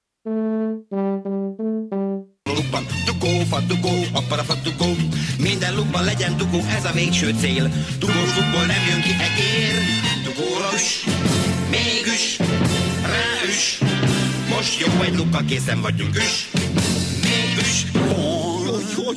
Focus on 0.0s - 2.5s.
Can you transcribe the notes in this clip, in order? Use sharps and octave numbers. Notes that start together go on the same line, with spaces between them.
A3
G3
G3
A3
G3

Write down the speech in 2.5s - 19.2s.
lukban. Dugó, fa, dugó, appara, fa, dugó. Minden lukban legyen dugó, ez a végső cél. Dugós lukból nem jön ki egér. Dugóra üs, még üs. Most jó egy lukkal készen vagyunk, üs. Még üs. Jaj,